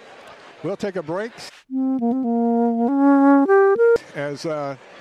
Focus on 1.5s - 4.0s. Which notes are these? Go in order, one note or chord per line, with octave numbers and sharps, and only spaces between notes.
C4
A#3
C4
A#3
C#4
G4
A#4